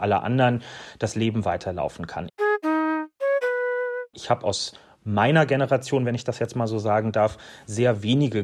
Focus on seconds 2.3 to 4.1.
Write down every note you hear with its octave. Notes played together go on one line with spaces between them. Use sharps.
G#4
D#4
C#5
B4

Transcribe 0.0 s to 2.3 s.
alle anderen das Leben weiterlaufen kann.